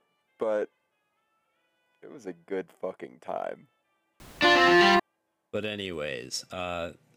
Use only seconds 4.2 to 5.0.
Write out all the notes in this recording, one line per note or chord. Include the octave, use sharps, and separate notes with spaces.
D4 F4
C4
F3
G3